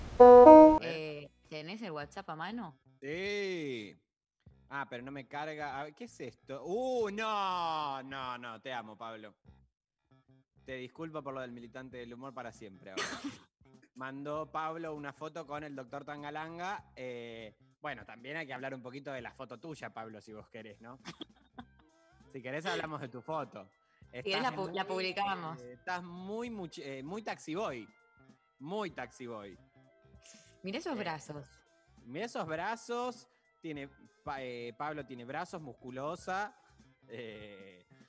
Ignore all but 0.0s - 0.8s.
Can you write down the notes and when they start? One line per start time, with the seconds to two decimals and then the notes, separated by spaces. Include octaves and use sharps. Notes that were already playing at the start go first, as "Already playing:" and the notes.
0.20 B3
0.46 D#4